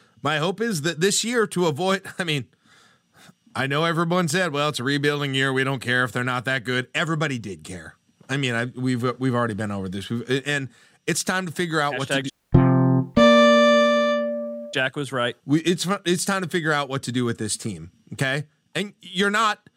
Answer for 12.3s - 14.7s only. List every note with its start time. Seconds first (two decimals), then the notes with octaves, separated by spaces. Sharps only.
12.54 C3 F3
13.17 A#3 D5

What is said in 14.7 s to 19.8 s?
Jack was right. We, it's it's time to figure out what to do with this team. Okay, and you're not.